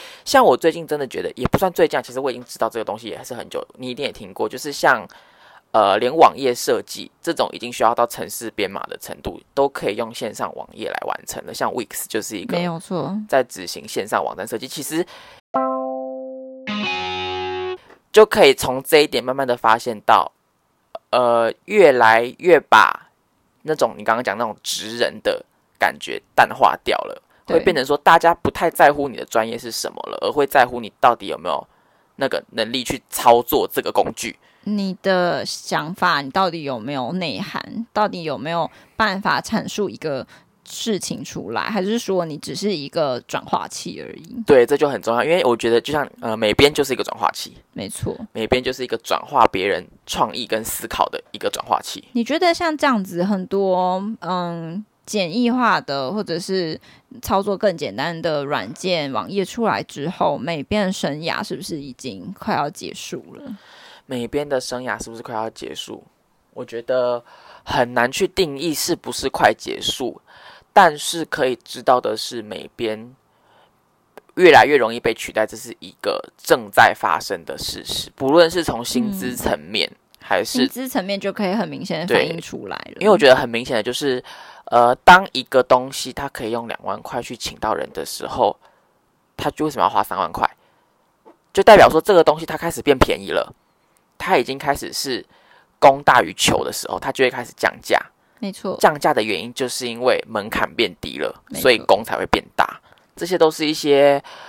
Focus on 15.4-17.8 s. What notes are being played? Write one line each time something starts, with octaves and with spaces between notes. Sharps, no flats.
C4 E5
G#3
F#4 G#5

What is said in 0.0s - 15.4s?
像我最近真的觉得，也不算最近，其实我已经知道这个东西也还是很久，你一定也听过，就是像。呃，连网页设计这种已经需要到城市编码的程度，都可以用线上网页来完成了。像 Wix 就是一个没有错，在执行线上网站设计，其实